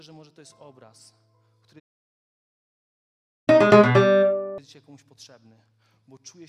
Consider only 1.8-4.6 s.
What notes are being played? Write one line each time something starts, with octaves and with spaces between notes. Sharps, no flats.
D#4
G#3
G#3
B2
G3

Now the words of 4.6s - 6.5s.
jest dzisiaj komuś potrzebny, bo czuję